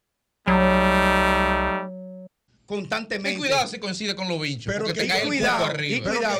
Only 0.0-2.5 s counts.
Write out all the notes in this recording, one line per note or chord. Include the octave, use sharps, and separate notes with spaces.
C2 F#3 G3 A3 D#4